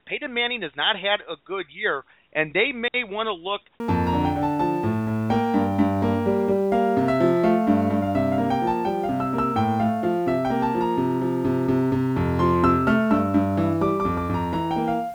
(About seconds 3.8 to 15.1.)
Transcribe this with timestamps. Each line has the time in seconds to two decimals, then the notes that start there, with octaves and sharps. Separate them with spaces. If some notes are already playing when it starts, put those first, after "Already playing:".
Already playing: A#3
3.88 F2 A5
4.07 A#5
4.13 D3
4.25 G5
4.36 D3
4.43 A5
4.59 F3 A5
4.83 A2
5.07 A2
5.30 A#3 G5
5.54 G2
5.79 G2
6.02 A#3
6.26 G3
6.48 G3
6.72 A#3 F5
6.97 C3
7.08 E5
7.20 F3
7.43 A3 F5
7.67 G2
7.90 G2
8.02 F5
8.15 C3 E5
8.32 F5
8.38 A#3
8.50 G5
8.62 F3
8.67 A5
8.85 G3 G5
9.03 F5
9.09 C3
9.20 E6
9.33 A#3
9.38 E6
9.56 A2 G5
9.80 A3 F5
10.03 F3 F5
10.26 C3 E5
10.45 G5
10.50 A#3
10.62 A5
10.75 F3
10.81 A#5
10.97 C3
11.21 F3
11.45 C3
11.68 C3
11.92 C3
12.16 F2
12.39 F3 C6
12.63 C3 E6
12.87 A3 F6
13.10 G2 E6
13.34 G2
13.57 E3
13.81 G3 D6
14.00 D6
14.05 F2
14.17 D6
14.29 F2 A#5
14.52 E3 A#5
14.71 G5
14.76 A#3
14.88 F5